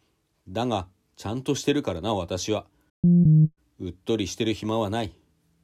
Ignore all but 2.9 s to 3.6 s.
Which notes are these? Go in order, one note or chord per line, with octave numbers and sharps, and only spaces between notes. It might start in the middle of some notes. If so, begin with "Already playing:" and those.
F3
D#3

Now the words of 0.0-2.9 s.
だが、ちゃんとしてるからな、私は。